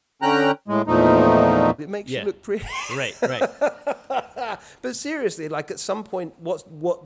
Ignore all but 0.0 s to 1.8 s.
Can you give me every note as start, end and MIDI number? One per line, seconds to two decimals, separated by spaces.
0.22 0.51 50
0.22 0.51 61
0.22 0.51 79
0.22 0.51 82
0.22 0.51 90
0.68 0.82 45
0.68 0.82 56
0.87 1.71 40
0.87 1.71 46
0.87 1.71 53
0.87 1.71 57
0.87 1.71 63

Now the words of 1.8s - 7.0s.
It makes Yeah. you look pretty. right, right. But seriously, like at some point, what's what?